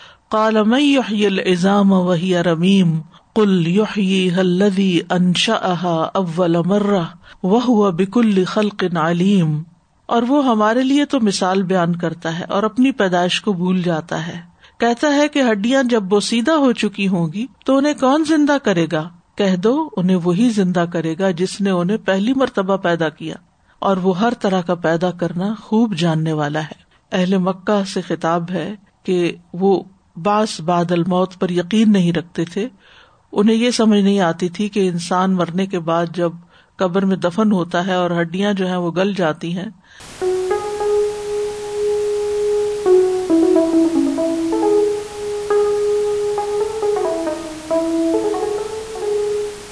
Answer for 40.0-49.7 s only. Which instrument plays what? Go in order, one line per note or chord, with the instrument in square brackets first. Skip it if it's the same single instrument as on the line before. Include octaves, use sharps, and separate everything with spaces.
[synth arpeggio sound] F#4
G#4
G#4
F#4
E4
F#4
E4
E4
D#4
C#4
D#4
E4
A4
G#4
G#4
G#4
A4
G#4
F#4
E4
D#4
E4
A4
G#4
F#4
G#4
A4
F#4
G#4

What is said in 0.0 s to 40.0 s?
کال الزام وہی رمیم کل یوحی ہلدی انشا اول مرہ وہ بکل خلق علیم اور وہ ہمارے لیے تو مثال بیان کرتا ہے اور اپنی پیدائش کو بھول جاتا ہے۔ کہتا ہے کہ ہڈیاں جب بوسیدہ ہو چکی ہوں گی تو انہیں کون زندہ کرے گا؟ کہہ دو انہیں وہی زندہ کرے گا جس نے انہیں پہلی مرتبہ پیدا کیا۔ اور وہ ہر طرح کا پیدا کرنا خوب جاننے والا ہے۔ اہل مکہ سے خطاب ہے کہ وہ باس بادل موت پر یقین نہیں رکھتے تھے۔ انہیں یہ سمجھ نہیں آتی تھی کہ انسان مرنے کے بعد جب قبر میں دفن ہوتا ہے اور ہڈیاں جو ہیں وہ گل جاتی ہیں